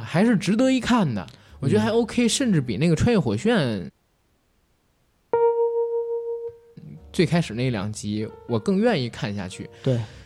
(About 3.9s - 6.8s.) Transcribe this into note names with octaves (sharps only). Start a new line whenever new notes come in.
A#4